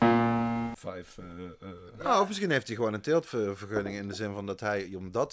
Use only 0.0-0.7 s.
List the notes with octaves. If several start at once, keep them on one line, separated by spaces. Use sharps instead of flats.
A#2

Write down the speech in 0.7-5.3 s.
vijf. eh, eh, Nou, of misschien heeft hij gewoon een teeltvergunning in de zin van dat hij, omdat